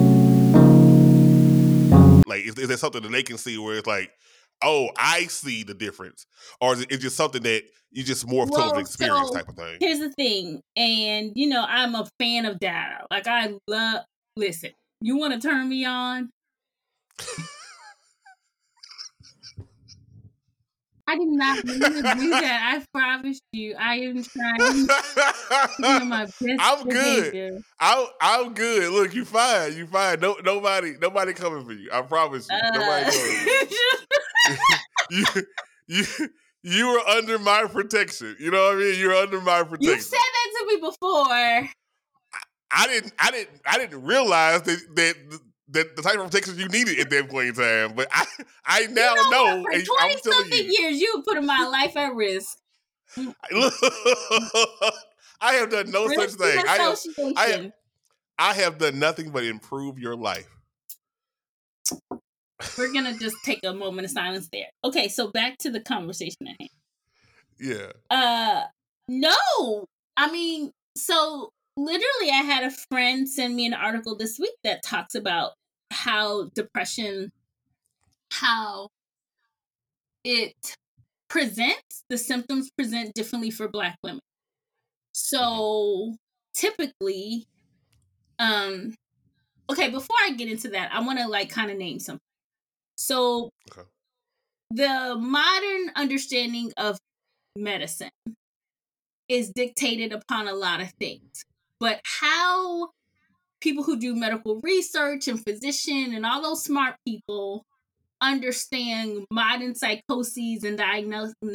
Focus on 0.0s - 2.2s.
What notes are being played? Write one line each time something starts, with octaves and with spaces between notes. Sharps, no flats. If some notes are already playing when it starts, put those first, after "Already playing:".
Already playing: C3 F#3 A3 C#4 F#4
C#3 F3 A#3 D#4
F2 C#3 F#3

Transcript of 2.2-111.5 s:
Like, is, is there something that they can see where it's like, oh, I see the difference, or is it just something that you just more of Well, an experience so type of thing? Here's the thing, and you know, I'm a fan of data. Like I love listen, you want to turn me on? I did not mean to do that. I promise you. I am trying to do my best. I'm good. I'm I'm good. Look, you fine. You fine. No, nobody nobody coming for you. I promise you. Nobody Uh, coming. you you you are under my protection. You know what I mean? You're under my protection. You've said that to me before. I didn't I didn't I didn't realize that that that the type of protection you needed at that point in time. But I I now you know, know, for twenty something you. years, you put my life at risk. I have done no such thing. I have. I have- I have done nothing but improve your life. We're gonna just take a moment of silence there. Okay, so back to the conversation at hand. Yeah. Uh, no, I mean, so literally, I had a friend send me an article this week that talks about how depression, how it presents, the symptoms present differently for Black women. So typically, um, okay, before I get into that, I want to like kind of name something. So, Okay. the modern understanding of medicine is dictated upon a lot of things. But how people who do medical research and physician and all those smart people understand modern psychoses and diagnose,